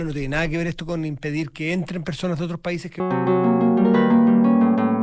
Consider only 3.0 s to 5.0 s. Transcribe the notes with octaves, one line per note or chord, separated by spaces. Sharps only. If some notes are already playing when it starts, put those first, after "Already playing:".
Already playing: F#3 G#5
C3
F#3
A#3
A#3
G3
A#4
D#3 B4
A#3
G3
C#4
A2
A2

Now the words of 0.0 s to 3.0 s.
No tiene nada que ver esto con impedir que entren personas de otros países que